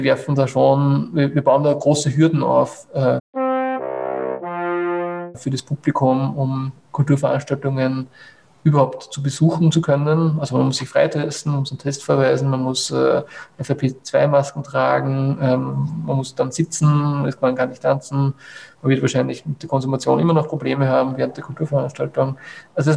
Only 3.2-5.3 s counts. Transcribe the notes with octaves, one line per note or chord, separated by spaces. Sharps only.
C4
C2
F3